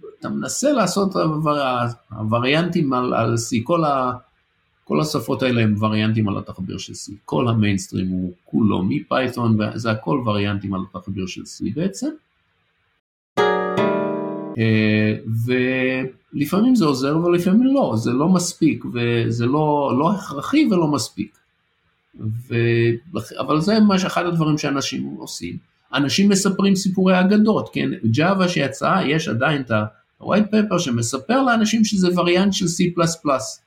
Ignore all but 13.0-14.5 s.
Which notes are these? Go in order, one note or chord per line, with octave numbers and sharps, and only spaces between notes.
F#3 D4 G#4 A#4
D#3 G3 A3